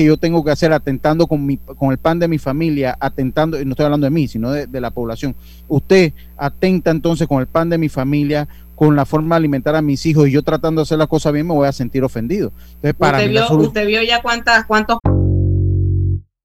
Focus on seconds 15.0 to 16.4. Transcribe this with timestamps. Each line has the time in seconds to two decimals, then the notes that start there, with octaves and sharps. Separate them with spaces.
15.05 F#1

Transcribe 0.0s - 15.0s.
que yo tengo que hacer atentando con, mi, con el pan de mi familia, atentando, y no estoy hablando de mí, sino de, de la población. Usted atenta entonces con el pan de mi familia, con la forma de alimentar a mis hijos y yo tratando de hacer las cosas bien, me voy a sentir ofendido. Entonces, para ¿Usted mí vio, usted vio ya cuántas, cuántos